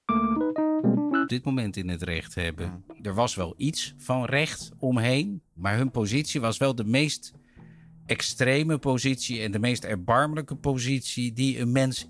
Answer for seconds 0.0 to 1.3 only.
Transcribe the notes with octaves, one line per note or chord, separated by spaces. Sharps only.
C#2 A3 A#3 D6
D#4 B4
D#4 D#5
B2 G3 G#3 A#3 C4
D4
C#4 E4 E6 F#6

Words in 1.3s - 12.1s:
dit moment in het recht hebben. Er was wel iets van recht omheen, maar hun positie was wel de meest extreme positie en de meest erbarmelijke positie die een mens